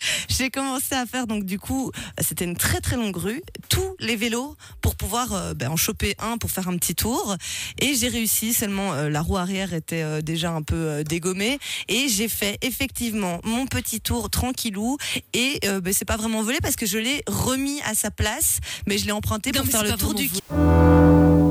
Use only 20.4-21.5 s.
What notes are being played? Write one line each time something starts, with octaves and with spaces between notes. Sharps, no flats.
E2 D4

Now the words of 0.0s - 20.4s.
J'ai commencé à faire donc du coup c'était une très très longue rue, tous les vélos pour pouvoir euh, ben, en choper un pour faire un petit tour et j'ai réussi seulement euh, la roue arrière était euh, déjà un peu euh, dégommée et j'ai fait effectivement mon petit tour tranquillou et euh, ben, c'est pas vraiment volé parce que je l'ai remis à sa place mais je l'ai emprunté Non, pour mais faire c'est le pas tour vraiment du volé.